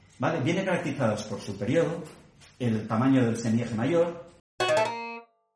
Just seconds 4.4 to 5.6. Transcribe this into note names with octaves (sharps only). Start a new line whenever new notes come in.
F#4
D#3
A3
A#3